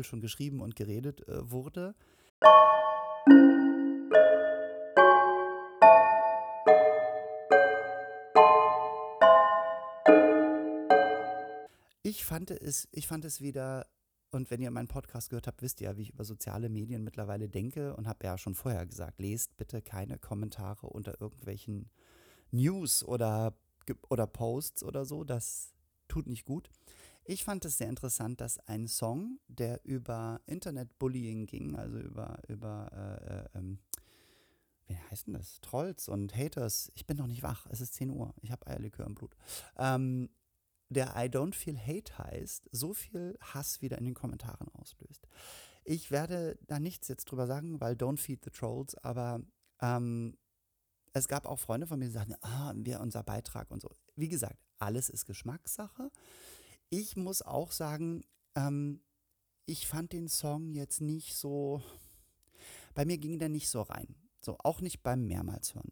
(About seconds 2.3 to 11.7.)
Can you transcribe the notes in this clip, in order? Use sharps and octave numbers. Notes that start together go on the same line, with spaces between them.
C5 D#5 A5 C#6
C#4 E4 C5
A4 C5 D#5
F#4 C#5 G#5 C#6
C5 E5 A5 C#6
A4 D#5 F#5
A4 C#5 F#5
A4 D#5 F#5 A5 C6
C5 E5 G#5 C6
D#4 A4 C5 D#5 F#5
A4 C#5 F#5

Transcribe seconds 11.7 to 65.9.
Ich fand es, ich fand es wieder und wenn ihr meinen Podcast gehört habt, wisst ihr ja, wie ich über soziale Medien mittlerweile denke und habe ja schon vorher gesagt, lest bitte keine Kommentare unter irgendwelchen News oder, oder Posts oder so. Das tut nicht gut. Ich fand es sehr interessant, dass ein Song, der über Internetbullying ging, also über, über äh, äh, ähm, wie heißt denn das? Trolls und Haters. Ich bin noch nicht wach. Es ist 10 Uhr. Ich habe Eierlikör im Blut. Ähm, der I Don't Feel Hate heißt, so viel Hass wieder in den Kommentaren auslöst. Ich werde da nichts jetzt drüber sagen, weil Don't Feed the Trolls, aber ähm, es gab auch Freunde von mir, die sagten, ah, wir unser Beitrag und so. Wie gesagt, alles ist Geschmackssache. Ich muss auch sagen, ähm, ich fand den Song jetzt nicht so, bei mir ging der nicht so rein. So, auch nicht beim mehrmals hören.